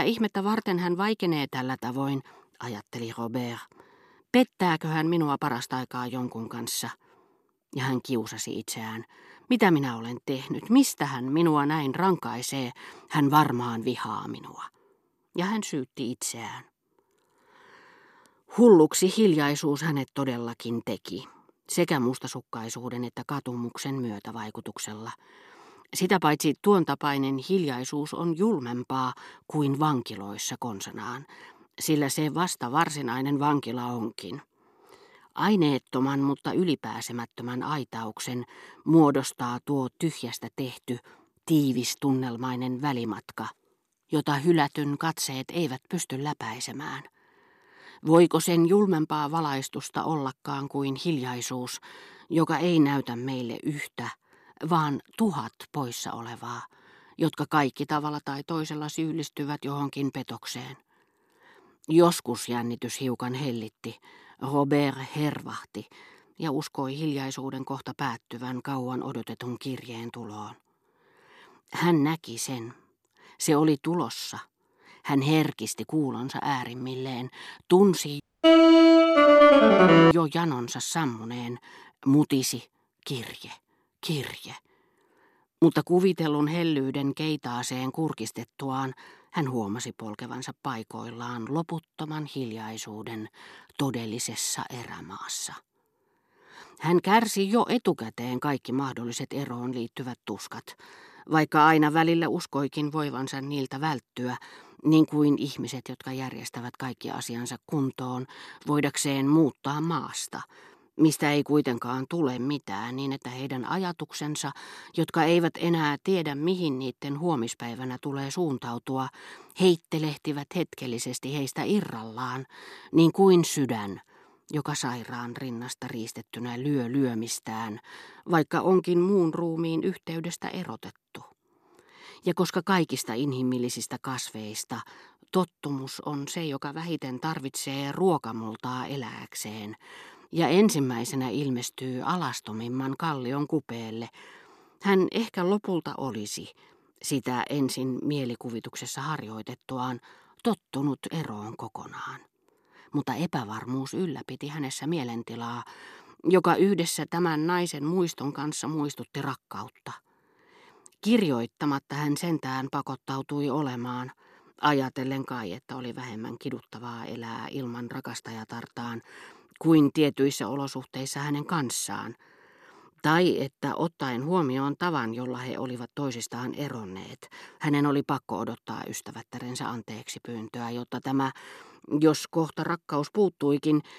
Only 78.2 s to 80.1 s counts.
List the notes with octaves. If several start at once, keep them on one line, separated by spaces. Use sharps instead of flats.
E4
D4
D4
D4
C#4
A3
G3
F#3
E3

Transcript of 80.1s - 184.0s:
jo janonsa sammuneen, mutisi, kirje, kirje. Mutta kuvitellun hellyyden keitaaseen kurkistettuaan hän huomasi polkevansa paikoillaan loputtoman hiljaisuuden todellisessa erämaassa. Hän kärsi jo etukäteen kaikki mahdolliset eroon liittyvät tuskat, vaikka aina välillä uskoikin voivansa niiltä välttyä, niin kuin ihmiset, jotka järjestävät kaikki asiansa kuntoon, voidakseen muuttaa maasta, mistä ei kuitenkaan tule mitään, niin että heidän ajatuksensa, jotka eivät enää tiedä mihin niiden huomispäivänä tulee suuntautua, heittelehtivät hetkellisesti heistä irrallaan, niin kuin sydän, joka sairaan rinnasta riistettynä lyö lyömistään, vaikka onkin muun ruumiin yhteydestä erotettu. Ja koska kaikista inhimillisistä kasveista Tottumus on se, joka vähiten tarvitsee ruokamultaa elääkseen, ja ensimmäisenä ilmestyy alastomimman kallion kupeelle. Hän ehkä lopulta olisi, sitä ensin mielikuvituksessa harjoitettuaan, tottunut eroon kokonaan. Mutta epävarmuus ylläpiti hänessä mielentilaa, joka yhdessä tämän naisen muiston kanssa muistutti rakkautta. Kirjoittamatta hän sentään pakottautui olemaan, ajatellen kai, että oli vähemmän kiduttavaa elää ilman rakastajatartaan kuin tietyissä olosuhteissa hänen kanssaan, tai että ottaen huomioon tavan, jolla he olivat toisistaan eronneet, hänen oli pakko odottaa ystävättärensä anteeksi pyyntöä, jotta tämä, jos kohta rakkaus puuttuikin,